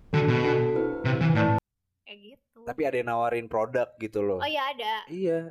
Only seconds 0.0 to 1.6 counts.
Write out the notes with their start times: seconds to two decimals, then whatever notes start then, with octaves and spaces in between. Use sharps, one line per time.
0.13 D3 D4 F#4 A4
0.28 B2
0.44 D4 F#4 A4
0.74 C4 E4 B4
1.05 C3 C4 E4 B4
1.21 E3
1.35 A2 E4 B4 D5 A5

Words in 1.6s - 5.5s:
kayak gitu Tapi ada yang nawarin produk gitu loh. oh iya ada Iya.